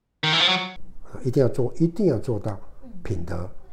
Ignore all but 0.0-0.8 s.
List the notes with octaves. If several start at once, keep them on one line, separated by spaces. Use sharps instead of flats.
D#3
E3
F3
F#3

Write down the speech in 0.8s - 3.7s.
一定要做，一定要做到品德、